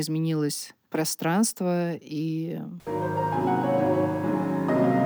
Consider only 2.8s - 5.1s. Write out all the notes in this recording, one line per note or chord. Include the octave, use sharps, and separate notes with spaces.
G#1 G#2 F#3 A#4
C5
A#5
C#2 C3 D#3 F#3 A#3 G#5
F#5
C#5
G#1 G#2 D#3 F#3 C#5
F#1 F#2 D#3 G#3
C2 C3 F#3 A#3 D#5
F5